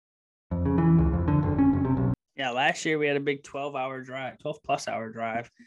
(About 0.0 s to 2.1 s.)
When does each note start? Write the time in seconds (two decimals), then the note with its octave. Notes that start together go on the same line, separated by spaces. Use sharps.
0.51 F2
0.65 C#3
0.78 E3
0.98 C#2
1.13 F2
1.28 D3
1.43 F#1
1.59 C#4
1.73 F#1
1.85 C3
1.97 B1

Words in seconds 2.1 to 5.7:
Yeah, last year we had a big 12 hour drive, 12 plus hour drive